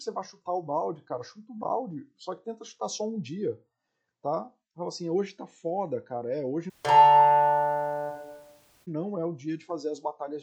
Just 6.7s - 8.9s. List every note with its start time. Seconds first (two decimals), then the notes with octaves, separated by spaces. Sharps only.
6.85 D3 A#5